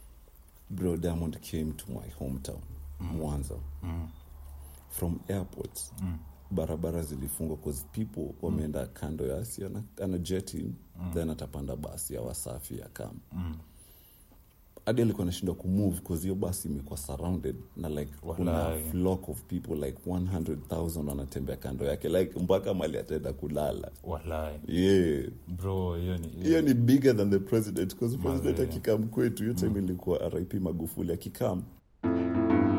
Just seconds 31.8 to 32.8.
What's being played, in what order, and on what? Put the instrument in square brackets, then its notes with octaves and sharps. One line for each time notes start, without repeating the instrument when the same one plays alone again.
[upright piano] F2 A2
F2 A2
E2 G2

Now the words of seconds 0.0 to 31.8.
bro diamond came to my hometown Mm. mwanza mm. from airports Mm. barabara zilifungwa cause people wameenda kando ya si ana, ana jeti Mm. then atapanda basi ya wasafi ya kam Mm. Hadi alikuwa anashindwa kumove cause hiyo basi imekuwa surrounded na like kuna flock of people like 100000 wanatembea kando yake like mpaka mali ataenda kulala yeah bro hiyo ni hiyo ni bigger than the president because president akikam kwetu hiyo time ilikuwa rip magufuli akikam